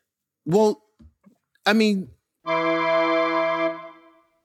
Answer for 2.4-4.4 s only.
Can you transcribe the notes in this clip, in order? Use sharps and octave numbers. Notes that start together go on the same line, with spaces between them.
E3 E4 C6 D6